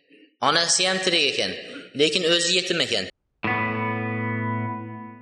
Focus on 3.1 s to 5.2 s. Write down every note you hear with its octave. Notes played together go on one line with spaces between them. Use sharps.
A2 B3